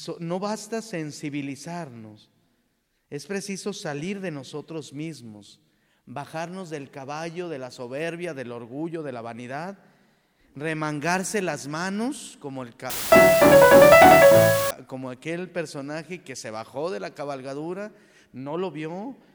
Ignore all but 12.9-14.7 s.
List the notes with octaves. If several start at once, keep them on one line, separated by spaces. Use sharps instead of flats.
E2 D3 F#3 E5
E2 D3 F#3 D5
C#5
B4
E2 D3 F#3 C#5
D5
E5
E2 D3 F#3 F#5
E5
C#5
A2 E3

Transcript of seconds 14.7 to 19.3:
como aquel personaje que se bajó de la cabalgadura, no lo vio